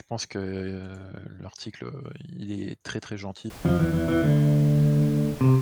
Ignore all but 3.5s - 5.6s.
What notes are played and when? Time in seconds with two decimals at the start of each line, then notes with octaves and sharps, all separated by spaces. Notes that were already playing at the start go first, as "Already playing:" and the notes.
3.65 F2 F3
3.79 E2 E3
3.93 E2 E3
4.08 E2 E3
4.23 D2 D3
5.41 C3